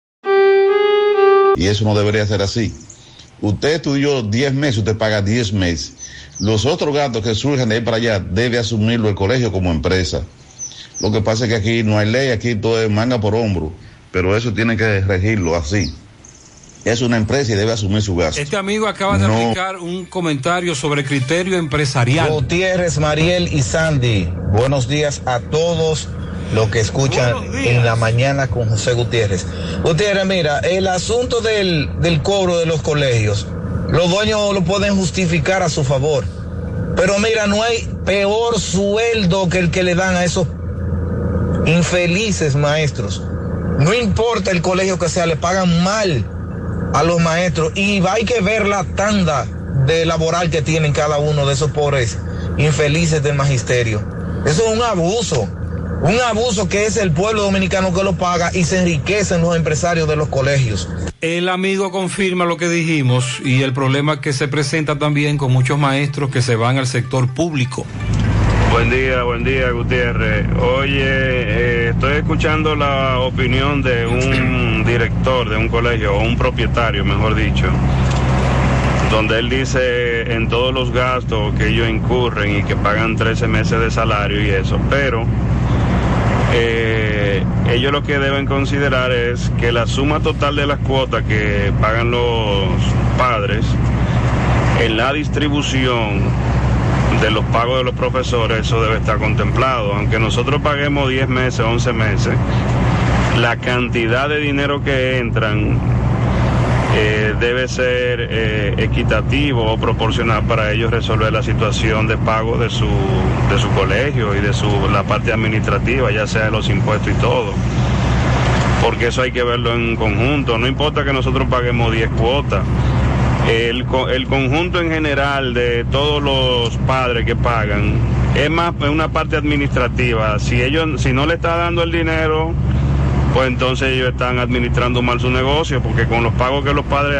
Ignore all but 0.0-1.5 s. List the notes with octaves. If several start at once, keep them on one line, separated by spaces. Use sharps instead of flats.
G4
G#4
G4